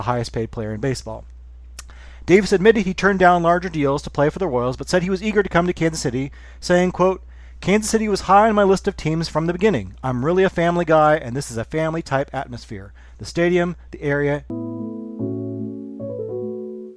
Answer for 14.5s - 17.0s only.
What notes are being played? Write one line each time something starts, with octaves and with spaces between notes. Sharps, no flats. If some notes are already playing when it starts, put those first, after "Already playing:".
Already playing: A2 B3 E4
A3
A2 C#4 F#4
A3
A2 C#5
B4
A4
F#4 B4
A3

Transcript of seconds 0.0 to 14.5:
highest paid player in baseball. Davis admitted he turned down larger deals to play for the Royals, but said he was eager to come to Kansas City, saying, quote, Kansas City was high on my list of teams from the beginning. I'm really a family guy, and this is a family type atmosphere. The stadium, the area,